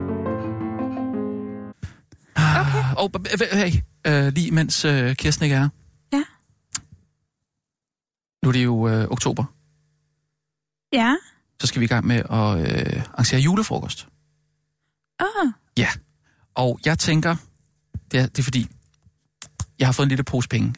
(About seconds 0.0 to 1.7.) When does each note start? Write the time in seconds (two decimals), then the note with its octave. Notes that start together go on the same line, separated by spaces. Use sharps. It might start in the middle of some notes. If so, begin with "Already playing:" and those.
Already playing: F#2 C#3
0.08 A3
0.26 A2 C5
0.44 A2
0.61 A2
0.79 C4
0.97 C4
1.13 G#3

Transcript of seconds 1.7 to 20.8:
Okay. Og hey, øh, lige mens øh, Kirsten ikke er. Ja. Nu er det jo øh, oktober. Ja. Så skal vi i gang med at øh, arrangere julefrokost. Åh, Ja, og jeg tænker, det er, det er fordi, jeg har fået en lille pose penge.